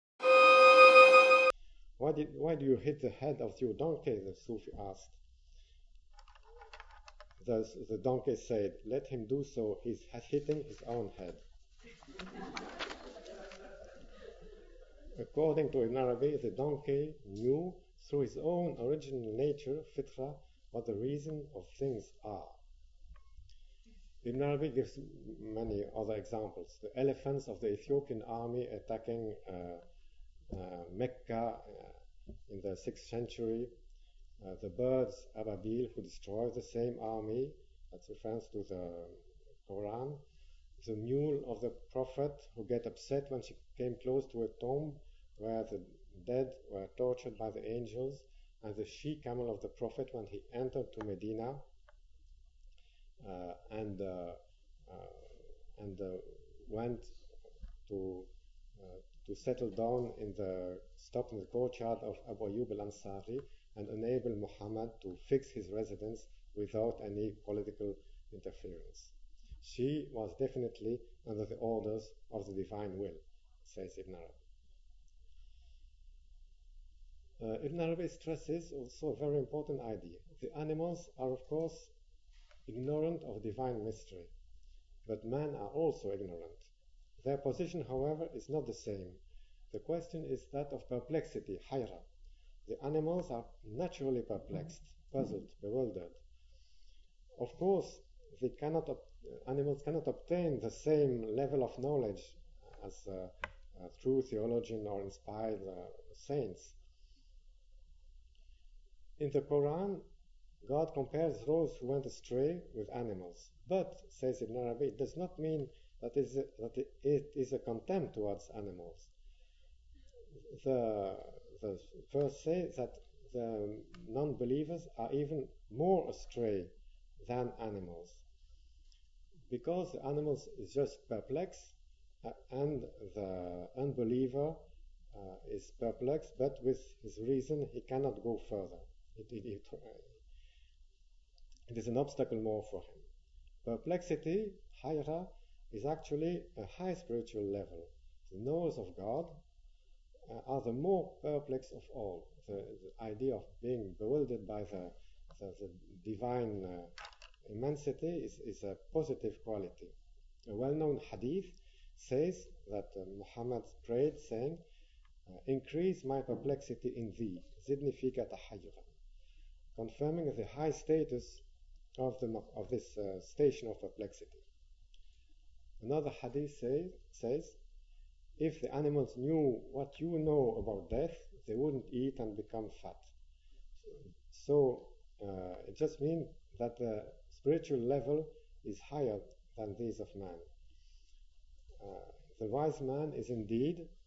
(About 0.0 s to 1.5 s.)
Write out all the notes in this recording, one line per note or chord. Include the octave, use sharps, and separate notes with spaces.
C5 D#6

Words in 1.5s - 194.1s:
Why, did, why do you hit the head of your donkey? the Sufi asked. Thus, the donkey said, Let him do so, he's hitting his own head. According to Ibn Arabi, the donkey knew through his own original nature, fitra, what the reason of things are. Ibn gives many other examples. The elephants of the Ethiopian army attacking uh, uh, Mecca uh, in the 6th century, uh, the birds Ababil who destroy the same army, that's reference to the Quran, the mule of the Prophet who get upset when she came close to a tomb where the dead were tortured by the angels, and the she camel of the Prophet when he entered to Medina and uh, uh, and went to to settle down in the stop in the courtyard of Abu Ayyub al-Ansari and enable Muhammad to fix his residence without any political interference. She was definitely under the orders of the divine will, says Ibn Arabi. Uh, Ibn Arabi stresses also a very important idea. The animals are, of course, ignorant of divine mystery, but men are also ignorant. Their position, however, is not the same. The question is that of perplexity, hayra. The animals are naturally perplexed, puzzled, bewildered. Of course, they cannot animals cannot obtain the same level of knowledge as uh, uh, true theologian or inspired uh, saints. In the Quran, God compares those who went astray with animals. But, says Ibn Arabi, it does not mean that, is a, that it is a contempt towards animals. The, the verse says that the non believers are even more astray than animals. Because the animals is just perplexed uh, and the unbeliever uh, is perplexed, but with his reason he cannot go further. It, it, it, it is an obstacle more for him. Perplexity, hayra, is actually a high spiritual level. The knowers of God uh, are the more perplexed of all. The, the, idea of being bewildered by the, the, the divine uh, immensity is, is a positive quality. A well known hadith says that uh, Muhammad prayed, saying, uh, Increase my perplexity in thee, zidni fika confirming the high status of, the, of this uh, station of perplexity. Another hadith say, says, if the animals knew what you know about death, they wouldn't eat and become fat. So uh, it just means that the spiritual level is higher than these of man. Uh, the wise man is indeed